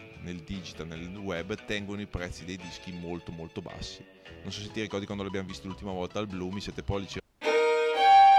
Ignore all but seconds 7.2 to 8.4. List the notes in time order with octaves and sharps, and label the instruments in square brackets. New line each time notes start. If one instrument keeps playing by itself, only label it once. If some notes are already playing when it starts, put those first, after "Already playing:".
[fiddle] D#4 A#4
C#5 G5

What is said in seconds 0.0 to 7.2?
nel digital, nel web, tengono i prezzi dei dischi molto molto bassi. Non so se ti ricordi quando l'abbiamo visto l'ultima volta al Bloom, i 7 pollici